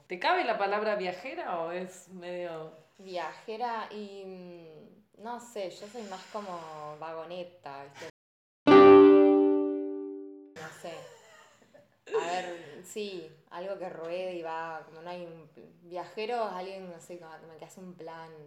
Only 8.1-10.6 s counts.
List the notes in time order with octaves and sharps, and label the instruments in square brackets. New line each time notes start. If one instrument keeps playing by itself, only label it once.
[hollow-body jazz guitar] D4 G4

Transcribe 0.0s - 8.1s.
¿Te cabe la palabra viajera o es medio... Viajera y. mm, No sé, yo soy más como vagoneta, ¿viste?